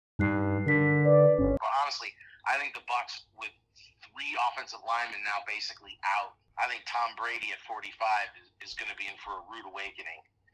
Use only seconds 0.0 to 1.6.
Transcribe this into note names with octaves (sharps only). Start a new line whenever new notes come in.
G2 D#4 F#6 C7
D3 A#4 B6
B4 D5
G1 C#4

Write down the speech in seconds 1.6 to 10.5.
But honestly, I think the Bucs with three offensive linemen now basically out. I think Tom Brady at 45 is, is going to be in for a rude awakening